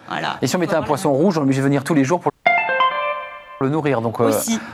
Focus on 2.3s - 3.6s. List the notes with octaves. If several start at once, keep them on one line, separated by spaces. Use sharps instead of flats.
F5
A5
C5
C6
D5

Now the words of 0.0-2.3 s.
Voilà. Et si on mettait un poisson rouge, on l'oblige de venir tous les jours pour